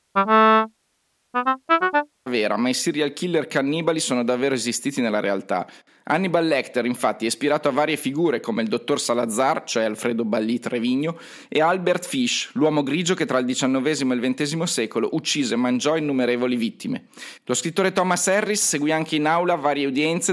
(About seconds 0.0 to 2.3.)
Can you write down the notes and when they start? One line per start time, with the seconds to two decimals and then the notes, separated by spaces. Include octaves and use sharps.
0.16 G3
0.28 A3
1.35 B3
1.46 C4
1.70 E4
1.82 F#4
1.94 D4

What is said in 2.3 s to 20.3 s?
vera, ma i serial killer cannibali sono davvero esistiti nella realtà. Hannibal Lecter, infatti, è ispirato a varie figure come il dottor Salazar, cioè Alfredo Ballì Trevigno, e Albert Fish, l'uomo grigio che tra il XIX e il XX secolo uccise e mangiò innumerevoli vittime. Lo scrittore Thomas Harris seguì anche in aula varie udienze